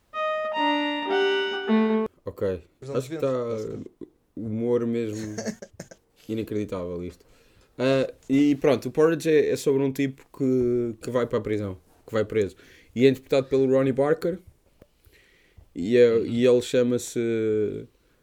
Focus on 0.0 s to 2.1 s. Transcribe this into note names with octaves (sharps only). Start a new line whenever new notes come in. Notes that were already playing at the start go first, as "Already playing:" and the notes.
D#5
D4 A#5
G4 F#5
A3